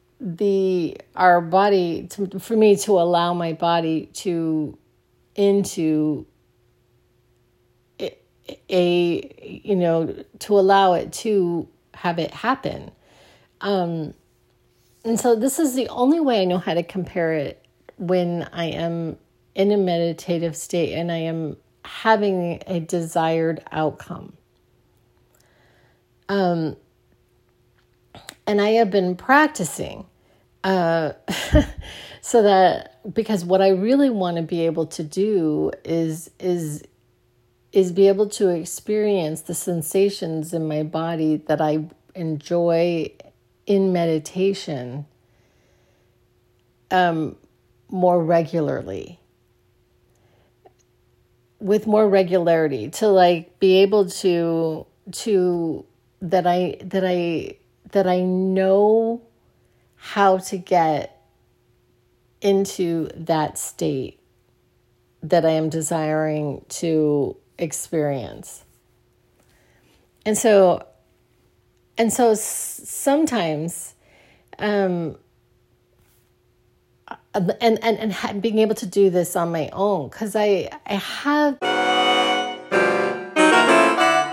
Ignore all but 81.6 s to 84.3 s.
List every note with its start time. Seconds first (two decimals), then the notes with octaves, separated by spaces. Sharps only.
81.63 G#2 C#3 B3 F#4 F#5
82.72 D2 B2 F3 G3 G4
83.37 F#3 G3 D#4
83.52 A#2 E3 F#4 A#4
83.68 F3 A3 A#3 C#4 E4
83.98 D3 E4 D5 F#5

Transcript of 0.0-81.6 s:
the our body to, for me to allow my body to into a, a you know to allow it to have it happen. Um and so this is the only way i know how to compare it when i am in a meditative state and i am having a desired outcome. Um and i have been practicing uh so that because what I really want to be able to do is is is be able to experience the sensations in my body that I enjoy in meditation um, more regularly with more regularity to like be able to to that I that I that I know how to get into that state that I am desiring to experience. And so, and so sometimes, um, and, and, and being able to do this on my own, because I, I have